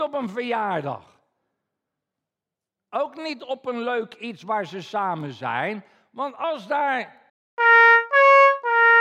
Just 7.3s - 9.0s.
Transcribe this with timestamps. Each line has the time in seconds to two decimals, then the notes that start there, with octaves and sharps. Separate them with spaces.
7.59 A#4
8.13 C#5
8.66 A#4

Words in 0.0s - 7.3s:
op een verjaardag. Ook niet op een leuk iets waar ze samen zijn. Want als daar